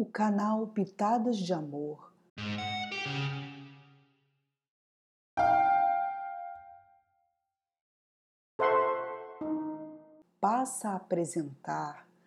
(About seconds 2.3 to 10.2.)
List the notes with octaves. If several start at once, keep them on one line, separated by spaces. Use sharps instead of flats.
G#2
F#5
G4
C#3
F5 G5
A4 C5 E5 F#5 C6 C#6
D#4